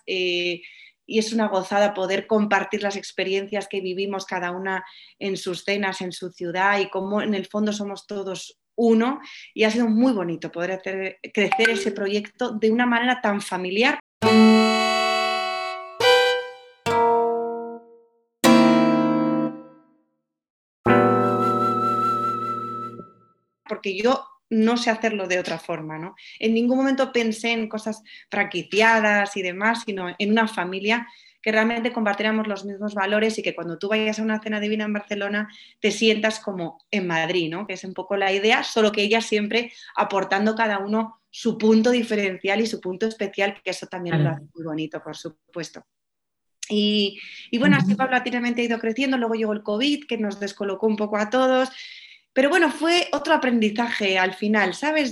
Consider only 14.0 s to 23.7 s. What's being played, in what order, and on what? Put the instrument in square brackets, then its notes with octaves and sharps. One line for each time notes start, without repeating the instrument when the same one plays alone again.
[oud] A3 A4 [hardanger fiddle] F#4 E5
[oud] A#4 [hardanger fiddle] B4 G5
[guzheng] A#3 E4
[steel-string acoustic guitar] D#3 A#3 C4 E4
[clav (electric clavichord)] A#2 G3 B3 [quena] E6